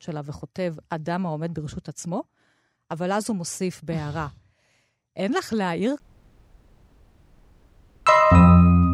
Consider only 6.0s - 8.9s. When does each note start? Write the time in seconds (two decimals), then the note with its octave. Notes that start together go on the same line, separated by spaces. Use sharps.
8.07 D#5 B5 C6 E6
8.32 F2 D#6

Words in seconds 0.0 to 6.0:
שלה וכותב, אדם העומד ברשות עצמו, אבל אז הוא מוסיף בהערה, אין לך להעיר